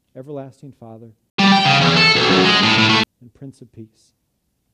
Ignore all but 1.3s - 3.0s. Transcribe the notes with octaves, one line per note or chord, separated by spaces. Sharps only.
G3
G5
C#3
E2
A4
B1
F#2
G#3
A2
A2
A3